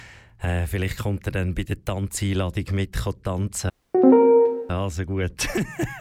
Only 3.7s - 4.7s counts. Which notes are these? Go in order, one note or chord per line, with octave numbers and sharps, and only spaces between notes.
F#4
C4
A#4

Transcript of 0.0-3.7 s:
Äh, vielleicht kommt er dann bei der Tanzeinladung mit tanzen.